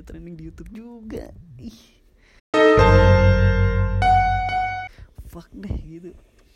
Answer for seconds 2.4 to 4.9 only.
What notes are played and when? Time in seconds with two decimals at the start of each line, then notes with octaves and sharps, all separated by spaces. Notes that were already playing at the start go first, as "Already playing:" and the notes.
2.54 D#4 A4 D#5
2.77 G1 F#2 A#4 C5 A5
4.02 F#5
4.49 F#5